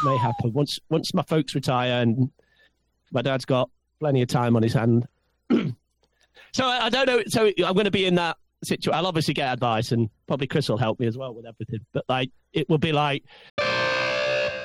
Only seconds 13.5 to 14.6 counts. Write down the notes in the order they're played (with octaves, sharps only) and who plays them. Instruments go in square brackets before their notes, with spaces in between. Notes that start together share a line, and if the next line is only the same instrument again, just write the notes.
[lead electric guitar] C5 D5